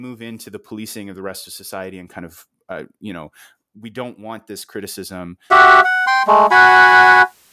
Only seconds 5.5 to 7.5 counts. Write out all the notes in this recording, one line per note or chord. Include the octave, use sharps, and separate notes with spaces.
F#4 G4 E5 F#5
F#5
G5 C6
G#3 A3
F#4 F#5 G#5 B5